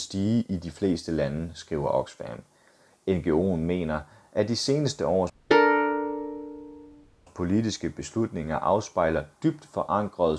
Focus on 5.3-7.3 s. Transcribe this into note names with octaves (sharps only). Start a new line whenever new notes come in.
D4 A4 A#4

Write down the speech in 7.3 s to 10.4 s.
politiske beslutninger afspejler dybt forankrede